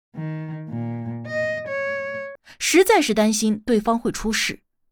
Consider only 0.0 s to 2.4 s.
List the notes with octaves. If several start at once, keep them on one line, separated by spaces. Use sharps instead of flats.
D#3
A#2
D#5
C#5